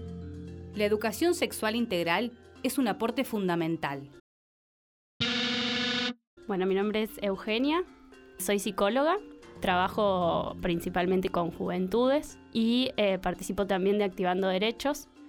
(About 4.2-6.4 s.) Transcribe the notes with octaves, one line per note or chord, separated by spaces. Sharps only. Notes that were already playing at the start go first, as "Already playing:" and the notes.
A#3 B3